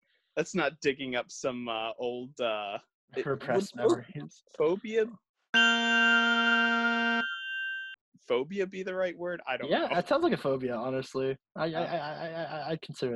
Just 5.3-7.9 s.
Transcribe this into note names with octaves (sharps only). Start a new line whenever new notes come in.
A#3 F6 G6 F7 G7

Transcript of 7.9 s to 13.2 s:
phobia be the right word? I don't yeah know. that sounds like a phobia honestly. I i i i, I consider